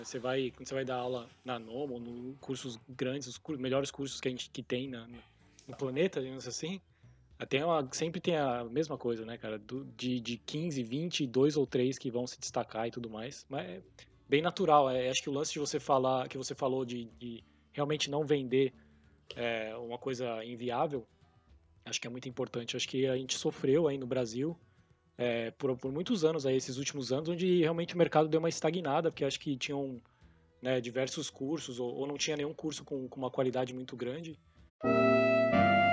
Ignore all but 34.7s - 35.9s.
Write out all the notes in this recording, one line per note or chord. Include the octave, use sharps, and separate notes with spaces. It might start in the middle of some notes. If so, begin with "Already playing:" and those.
A#2 G3 C4 G4 A#4 E5
G1 G2 E3 D5 F5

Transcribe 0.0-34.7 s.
Você vai, quando você vai dar aula na Nomo, no cursos grandes, os melhores cursos que a gente que tem na, no planeta, digamos assim, até uma, sempre tem a mesma coisa, né, cara? Do, de, de 15, 20, dois ou três que vão se destacar e tudo mais. Mas é bem natural. É, acho que o lance de você falar, que você falou de, de realmente não vender é, uma coisa inviável, acho que é muito importante. Acho que a gente sofreu aí no Brasil é, por, por muitos anos, aí, esses últimos anos, onde realmente o mercado deu uma estagnada, porque acho que tinham né, diversos cursos, ou, ou, não tinha nenhum curso com, com, uma qualidade muito grande,